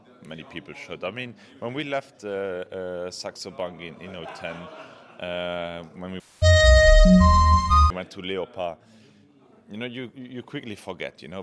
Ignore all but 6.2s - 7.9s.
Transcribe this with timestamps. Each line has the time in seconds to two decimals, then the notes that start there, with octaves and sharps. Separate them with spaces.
6.42 F2 D#5
6.63 B1
6.85 D1
7.05 F#3
7.20 D#2 C6
7.70 D2 D#6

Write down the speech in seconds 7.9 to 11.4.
went to Leopard, you know, you you quickly forget, you know.